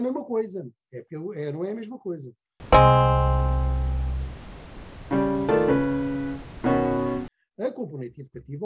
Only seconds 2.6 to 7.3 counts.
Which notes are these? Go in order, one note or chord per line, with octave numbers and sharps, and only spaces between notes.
C2 G#3 C4
C#3 G3
D#3 A3 F4 D5 A5
C#3 B4
B2 D#3 B3 C#4 F#4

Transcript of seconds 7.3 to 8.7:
A componente educativa,